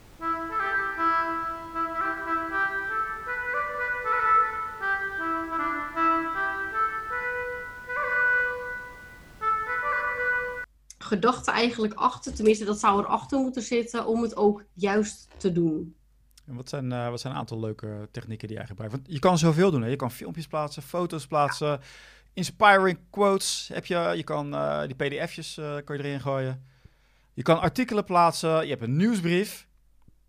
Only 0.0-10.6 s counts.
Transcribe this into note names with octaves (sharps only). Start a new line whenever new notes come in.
E4
A4
G4
E4
E4
E4
G4
E4
G4
A4
B4
B4
D5
B4
A4
B4
A4
G4
E4
E4
D4
E4
G4
A4
B4
B4
D5
B4
A4
B4
D5
B4
B4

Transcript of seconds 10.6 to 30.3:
gedachte eigenlijk achter. Tenminste, dat zou erachter moeten zitten om het ook juist te doen. En wat zijn, uh, wat zijn een aantal leuke technieken die jij gebruikt? Want je kan zoveel doen. Hè? Je kan filmpjes plaatsen, foto's plaatsen, inspiring quotes heb je. Je kan uh, die pdf'jes uh, kan je erin gooien. Je kan artikelen plaatsen, je hebt een nieuwsbrief.